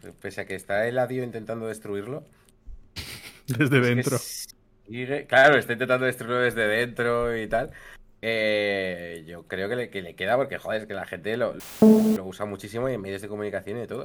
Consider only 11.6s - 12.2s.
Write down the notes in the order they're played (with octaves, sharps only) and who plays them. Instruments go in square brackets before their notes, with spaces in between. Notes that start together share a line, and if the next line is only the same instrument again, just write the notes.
[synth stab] A3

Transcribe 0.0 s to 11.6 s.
Pese a que está el Adio intentando destruirlo. desde dentro. Claro, está intentando destruirlo desde dentro y tal. Eh, yo creo que le, que le, queda porque, joder, es que la gente lo,